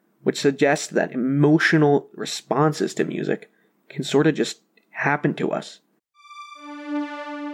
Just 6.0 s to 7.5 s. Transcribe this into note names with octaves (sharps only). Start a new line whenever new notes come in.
D6
D4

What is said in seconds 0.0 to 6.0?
which suggests that emotional responses to music can sort of just happen to us